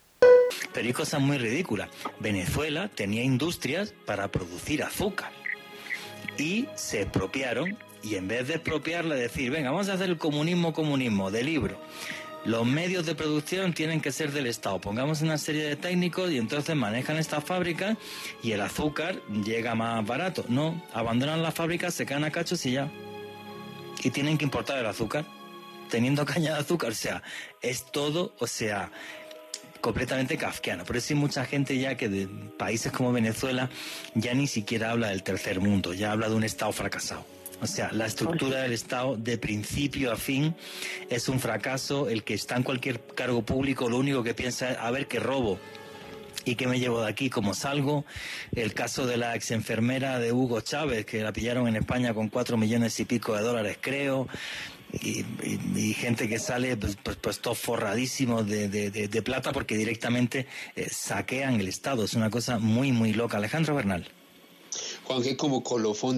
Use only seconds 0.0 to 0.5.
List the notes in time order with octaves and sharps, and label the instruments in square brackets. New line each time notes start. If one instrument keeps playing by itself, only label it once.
[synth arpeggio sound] B4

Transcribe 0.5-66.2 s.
Pero hay cosas muy ridículas. Venezuela tenía industrias para producir azúcar. Y se expropiaron, y en vez de expropiarla, decir, venga, vamos a hacer el comunismo comunismo de libro los medios de producción tienen que ser del Estado. Pongamos una serie de técnicos y entonces manejan esta fábrica y el azúcar llega más barato. No, abandonan las fábricas, se caen a cachos y ya. Y tienen que importar el azúcar, teniendo caña de azúcar. O sea, es todo, o sea, completamente kafkiano. Por eso hay mucha gente ya que de países como Venezuela ya ni siquiera habla del tercer mundo, ya habla de un Estado fracasado. O sea, la estructura del Estado de principio a fin es un fracaso. El que está en cualquier cargo público lo único que piensa es a ver qué robo. ¿Y qué me llevo de aquí? ¿Cómo salgo? El caso de la ex enfermera de Hugo Chávez, que la pillaron en España con cuatro millones y pico de dólares, creo. Y, gente que sale pues, pues, pues todo forradísimo de, de, plata porque directamente eh, saquean el Estado. Es una cosa muy, muy loca. Alejandro Bernal. Juanje, como colofón